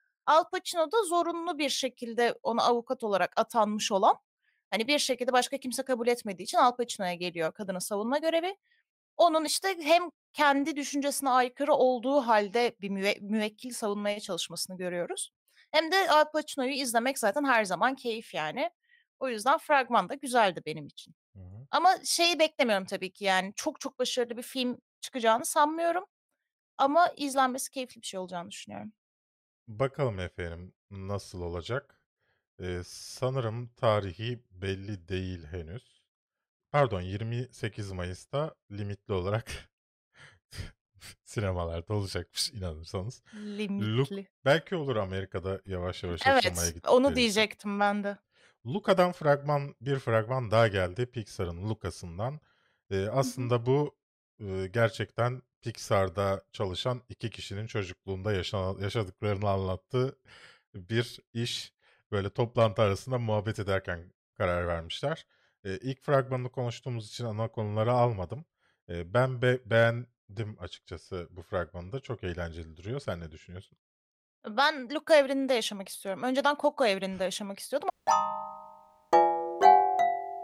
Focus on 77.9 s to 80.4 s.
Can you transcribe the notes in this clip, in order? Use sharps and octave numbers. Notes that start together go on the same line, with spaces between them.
D#5 G5 A5 A#5 C6 D#6
F4 B4 D5 E5 G#5 D6
G4 C#5 F5 F#5 G#5
F5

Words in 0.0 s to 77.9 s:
Al Pacino da zorunlu bir şekilde ona avukat olarak atanmış olan hani bir şekilde başka kimse kabul etmediği için Al Pacino'ya geliyor kadının savunma görevi. Onun işte hem kendi düşüncesine aykırı olduğu halde bir müve- müvekkil savunmaya çalışmasını görüyoruz. Hem de Al Pacino'yu izlemek zaten her zaman keyif yani. O yüzden fragman da güzeldi benim için. Ama şeyi beklemiyorum tabii ki yani çok çok başarılı bir film çıkacağını sanmıyorum. Ama izlenmesi keyifli bir şey olacağını düşünüyorum. Bakalım efendim nasıl olacak? Ee, sanırım tarihi belli değil henüz. Pardon 28 Mayıs'ta limitli olarak sinemalarda olacakmış inanırsanız. Limitli. Belki olur Amerika'da yavaş yavaş açılmaya Evet, gittikleri onu diyecektim ben de. Luca'dan fragman bir fragman daha geldi Pixar'ın Luca'sından. Ee, aslında bu e, gerçekten Pixar'da çalışan iki kişinin çocukluğunda yaşanan, yaşadıklarını anlattığı bir iş. Böyle toplantı arasında muhabbet ederken karar vermişler. Ee, ilk fragmanını konuştuğumuz için ana konuları almadım. Ee, ben be- beğendim açıkçası bu fragmanı da. Çok eğlenceli duruyor. Sen ne düşünüyorsun? Ben Luca evreninde yaşamak istiyorum. Önceden Coco evreninde yaşamak istiyordum.